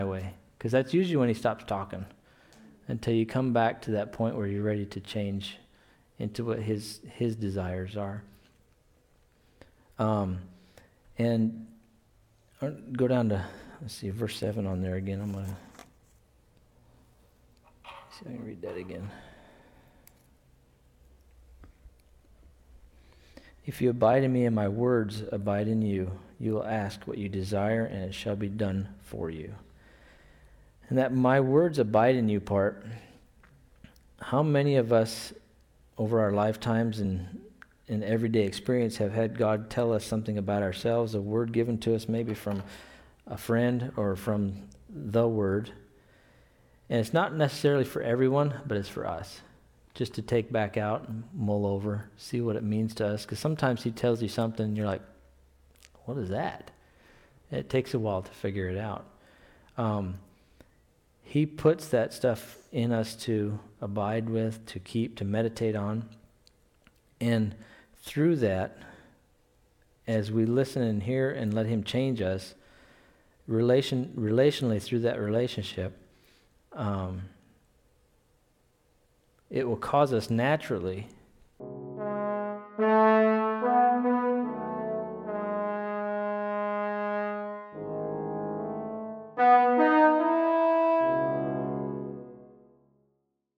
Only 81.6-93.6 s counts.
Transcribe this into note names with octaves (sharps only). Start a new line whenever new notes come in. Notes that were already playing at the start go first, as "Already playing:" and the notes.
Already playing: C#2 B2 G#3
G#3
A3
B3
B3
D#2 D#3 F#3 A3
G#3
A1 G#2 D#3 G#3
A3
B3
D#4
E4
C#2 B2 G#3